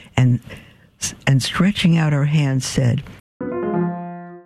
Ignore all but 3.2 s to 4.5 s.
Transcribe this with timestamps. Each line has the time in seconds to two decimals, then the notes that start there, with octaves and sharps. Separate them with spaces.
3.41 B3
3.52 F4
3.63 G#3
3.74 F3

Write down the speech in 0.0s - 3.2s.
and, and stretching out her hand said,